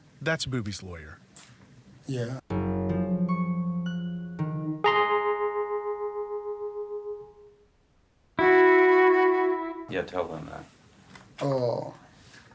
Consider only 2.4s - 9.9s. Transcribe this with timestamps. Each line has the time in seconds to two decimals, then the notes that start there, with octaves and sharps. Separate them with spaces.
2.50 F#1
2.89 F3
3.28 C#6
3.86 F#6
4.39 D#3
4.84 G#4 A#5 C6
8.39 E4 F#4